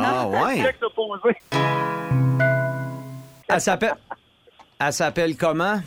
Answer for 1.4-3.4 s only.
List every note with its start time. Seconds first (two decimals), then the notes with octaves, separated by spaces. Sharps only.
1.52 C#3 E3 G#3
2.11 C3
2.40 E5 F#6 C7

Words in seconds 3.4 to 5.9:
Elle s'appelle... Elle s'appelle comment?